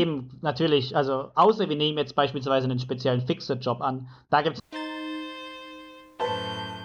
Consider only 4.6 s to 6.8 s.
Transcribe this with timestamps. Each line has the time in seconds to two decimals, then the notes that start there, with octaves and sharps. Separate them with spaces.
4.72 D#4 C5 A6
6.20 F#2 A2 B4 C5 A5 G6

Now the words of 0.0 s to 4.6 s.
eben natürlich, also außer wir nehmen jetzt beispielsweise einen speziellen Fixer-Job an, da gibt es